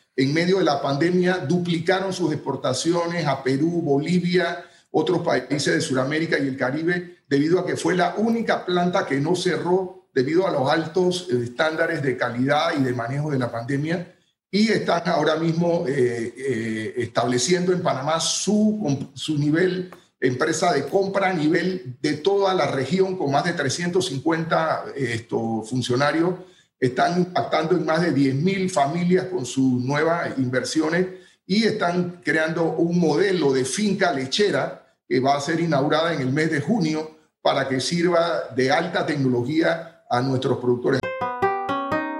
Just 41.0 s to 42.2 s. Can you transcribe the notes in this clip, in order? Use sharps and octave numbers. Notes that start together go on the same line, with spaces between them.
C5
B3
G4
C#4
D#4